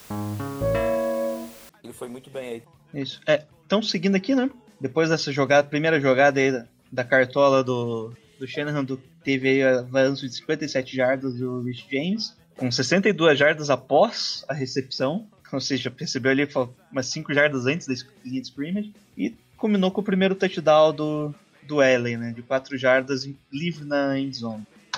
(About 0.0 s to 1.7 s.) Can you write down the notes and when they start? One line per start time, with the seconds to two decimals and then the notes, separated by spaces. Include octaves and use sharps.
0.10 G#2
0.40 C#3
0.61 A1 C#5
0.75 A#3 E4